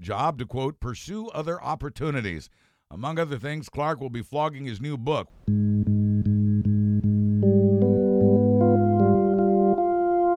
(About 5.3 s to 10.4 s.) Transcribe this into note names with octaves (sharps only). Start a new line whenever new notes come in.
G#2
G#2
G#2
G#2
G#2
G3
B3
G#2
F4
G3
F4
F4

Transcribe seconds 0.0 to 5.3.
job to, quote, pursue other opportunities. Among other things, Clarke will be flogging his new book,